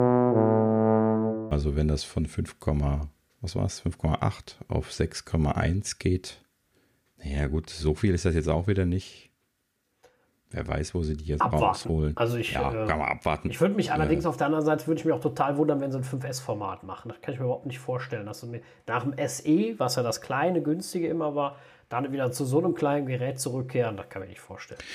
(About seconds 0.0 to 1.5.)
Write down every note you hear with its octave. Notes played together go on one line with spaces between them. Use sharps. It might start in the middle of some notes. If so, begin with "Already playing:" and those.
Already playing: B2
A2